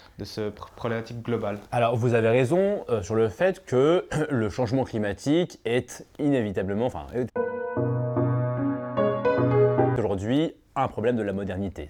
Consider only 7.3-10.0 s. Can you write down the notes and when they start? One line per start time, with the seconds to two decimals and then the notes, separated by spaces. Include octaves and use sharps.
7.36 A#3 B4
7.77 B2
8.16 B2
8.57 C#4
8.97 G#3 C#5
9.25 B4
9.37 B2
9.51 G#4
9.78 B2 G4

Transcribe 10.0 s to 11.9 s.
aujourd'hui un problème de la modernité.